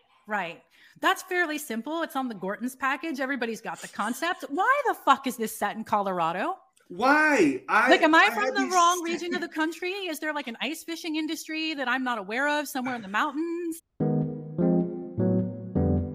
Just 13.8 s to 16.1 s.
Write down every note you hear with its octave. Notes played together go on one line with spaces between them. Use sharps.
D#3 G#3 B3
F3 G#3 C4
A2 F#3 B3
F2 D3 G3 B3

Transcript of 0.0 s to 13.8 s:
Right. That's fairly simple. It's on the Gorton's package. Everybody's got the concept. Why the fuck is this set in Colorado? Why? I Like, am I had from the wrong region of the country? Is there like an ice fishing industry that I'm not aware of somewhere in the mountains?